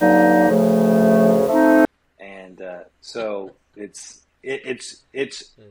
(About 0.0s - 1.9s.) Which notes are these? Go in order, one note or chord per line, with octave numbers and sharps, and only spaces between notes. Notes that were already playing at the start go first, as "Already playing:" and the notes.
Already playing: G2 D3 F#3 A#3 D#4
D2 C#3 F3 A3 C#4
F3 A3 C4 D#4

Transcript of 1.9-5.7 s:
and uh, so it's it, it's it's